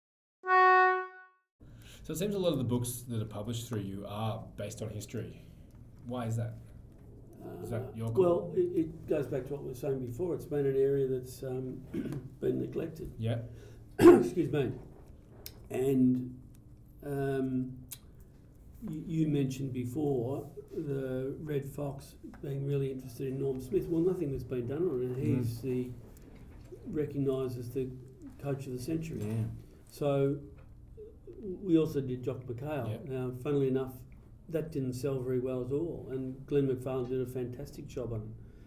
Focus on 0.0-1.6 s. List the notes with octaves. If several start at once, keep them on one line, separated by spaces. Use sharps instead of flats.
F#4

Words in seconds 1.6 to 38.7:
So it seems a lot of the books that are published through you are based on history. Why is that? Is that your call? Uh, Well, it, it goes back to what we were saying before. It's been an area that's um, been neglected. Yeah, Excuse me. And um, you, mentioned before the Red Fox being really interested in Norm Smith. Well, nothing that's been done on it. He's the recognised as the coach of the century. Yeah. So we also did Jock McHale. Yep. Now, funnily enough, that didn't sell very well at all, and Glenn McFarlane did a fantastic job on